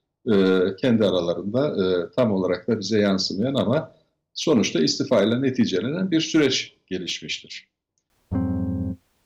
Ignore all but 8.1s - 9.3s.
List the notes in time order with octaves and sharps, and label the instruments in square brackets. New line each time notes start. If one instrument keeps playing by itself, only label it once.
[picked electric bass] F2 G#2 F#3 C4